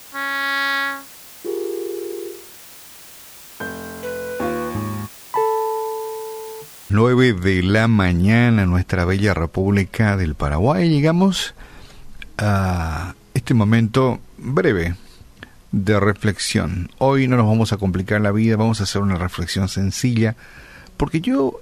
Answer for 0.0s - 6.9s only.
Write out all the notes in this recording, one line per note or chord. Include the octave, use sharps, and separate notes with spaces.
C#4
F4 G4 G#4 A#4
F1 G6
B4
D#2 F4
G#2
A4 A5 B5